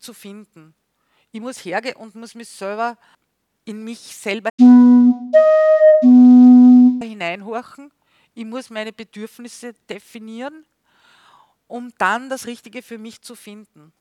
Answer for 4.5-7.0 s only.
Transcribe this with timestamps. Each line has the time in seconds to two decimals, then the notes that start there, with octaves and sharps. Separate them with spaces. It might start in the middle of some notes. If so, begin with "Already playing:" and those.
4.59 B3
5.34 D#5
6.03 B3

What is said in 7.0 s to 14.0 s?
hineinhorchen. Ich muss meine Bedürfnisse definieren, um dann das Richtige für mich zu finden.